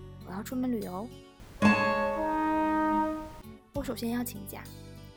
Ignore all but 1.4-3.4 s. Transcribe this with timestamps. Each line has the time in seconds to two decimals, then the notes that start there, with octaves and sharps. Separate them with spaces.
1.62 G#3 C#5 A5
2.17 D#4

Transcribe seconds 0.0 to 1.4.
我要出门旅游，